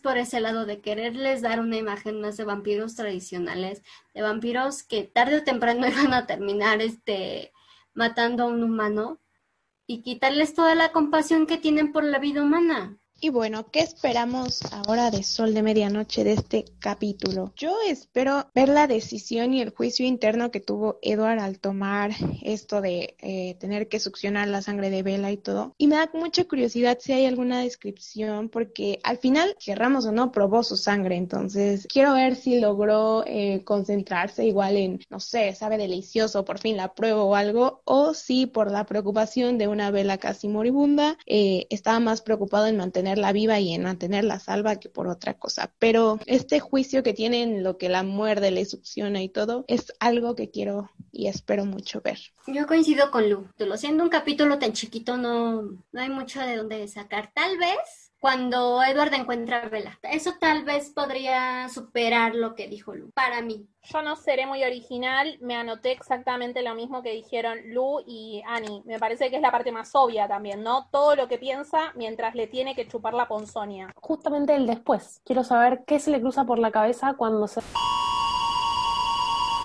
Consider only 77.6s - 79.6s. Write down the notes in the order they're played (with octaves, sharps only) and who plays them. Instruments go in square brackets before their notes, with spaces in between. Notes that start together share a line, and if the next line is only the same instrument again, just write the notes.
[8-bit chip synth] A#5 B5 C#6